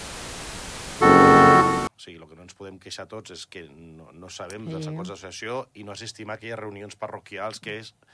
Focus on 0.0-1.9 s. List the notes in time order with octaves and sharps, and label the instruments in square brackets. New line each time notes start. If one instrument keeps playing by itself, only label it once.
[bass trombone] F#1 [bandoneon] F2 F#4 A4